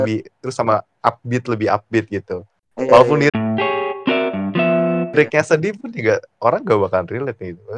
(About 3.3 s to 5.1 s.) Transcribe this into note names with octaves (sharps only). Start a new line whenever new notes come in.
A2
G4 G#4 C#5
C4 D4 F#4 A#4 D5 E5
G2
F3 B3 E5